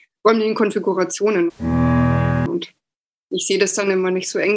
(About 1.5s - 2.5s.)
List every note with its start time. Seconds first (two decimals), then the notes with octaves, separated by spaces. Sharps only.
1.61 E2 B2 G#3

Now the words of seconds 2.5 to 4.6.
Und ich sehe das dann immer nicht so eng.